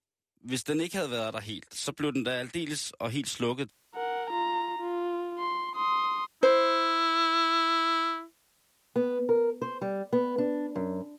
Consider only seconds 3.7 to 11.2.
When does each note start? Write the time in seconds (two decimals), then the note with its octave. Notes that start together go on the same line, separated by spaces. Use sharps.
3.95 A#4 F#5
4.30 F4 A#5
4.78 F4
5.38 C6
5.75 C6 D#6
6.43 E4 C5
8.96 B3
9.29 A#4
9.62 C5
9.81 G3
10.13 B3
10.38 D4
10.76 F#2